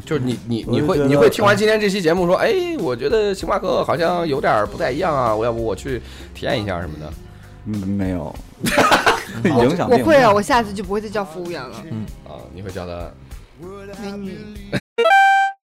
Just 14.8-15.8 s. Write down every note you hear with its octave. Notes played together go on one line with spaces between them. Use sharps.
A#4
E5
G5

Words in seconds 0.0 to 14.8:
就是你你你会你会听完今天这期节目说，哎，我觉得星巴克好像有点不太一样啊，我要不我去体验一下什么的。嗯没有，影响我会啊，我下次就不会再叫服务员了。嗯啊，你会叫他？美女，